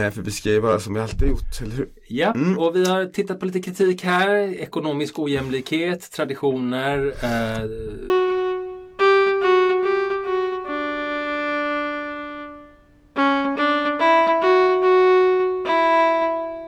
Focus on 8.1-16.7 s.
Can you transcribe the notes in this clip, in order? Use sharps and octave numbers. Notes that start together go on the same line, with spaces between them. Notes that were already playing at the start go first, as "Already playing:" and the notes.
Already playing: F#4
G4
F#4
G4
F#4
D4
C#4
D4
E4
F#4
F#4
E4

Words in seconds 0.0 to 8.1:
Eh, för vi ska ju vara som vi alltid gjort, eller hur? Ja, och vi har tittat på lite kritik här. Ekonomisk ojämlikhet, traditioner, eh,